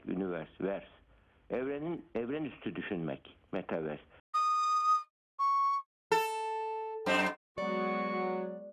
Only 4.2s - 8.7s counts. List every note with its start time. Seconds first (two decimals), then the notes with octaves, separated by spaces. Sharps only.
4.34 D#6
5.39 C#6
6.12 A4
7.06 F#2 C4
7.58 F#3 G#3 B3 F#4 D5 C#6